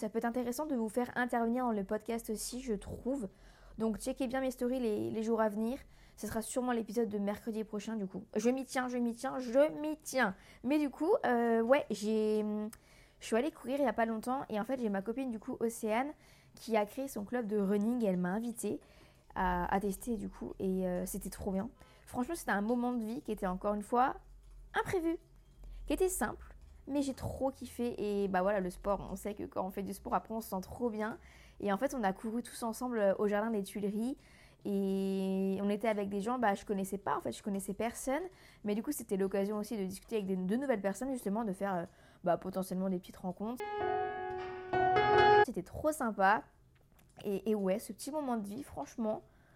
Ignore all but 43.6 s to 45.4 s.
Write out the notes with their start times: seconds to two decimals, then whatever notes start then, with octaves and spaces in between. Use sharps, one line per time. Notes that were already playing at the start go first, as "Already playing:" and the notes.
Already playing: G#4
43.80 F#4
44.73 F#4
44.96 G#4
45.13 F#4
45.18 G#4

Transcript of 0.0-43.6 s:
Ça peut être intéressant de vous faire intervenir dans le podcast aussi, je trouve. Donc, checkez bien mes stories les, les jours à venir. Ce sera sûrement l'épisode de mercredi prochain, du coup. Je m'y tiens, je m'y tiens, je m'y tiens. Mais du coup, euh, ouais, j'ai. Je suis allée courir il n'y a pas longtemps et en fait, j'ai ma copine, du coup, Océane, qui a créé son club de running et elle m'a invitée à, tester, du coup, et euh, c'était trop bien. Franchement, c'était un moment de vie qui était encore une fois imprévu, qui était simple, mais j'ai trop kiffé. Et bah voilà, le sport, on sait que quand on fait du sport, après, on se sent trop bien. Et en fait, on a couru tous ensemble euh, au jardin des Tuileries. Et on était avec des gens, bah, je connaissais pas, en fait, je connaissais personne. Mais du coup, c'était l'occasion aussi de discuter avec de nouvelles personnes, justement, de faire euh, bah, potentiellement des petites rencontres.